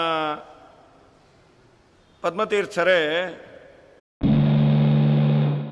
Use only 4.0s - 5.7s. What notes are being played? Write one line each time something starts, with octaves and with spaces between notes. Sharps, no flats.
D3 G3 A3 C#4